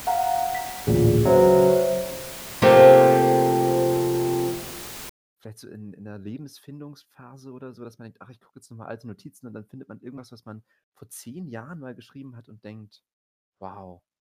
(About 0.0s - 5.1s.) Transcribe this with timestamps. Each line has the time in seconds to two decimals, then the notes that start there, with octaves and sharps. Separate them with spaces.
0.07 F5 F#5 A#5
0.55 B6
0.87 A1 D2 A#2 G#4
1.25 C#3 F#3 B4 C5 E5
2.62 C3 F3 A3 A#3 C4 G4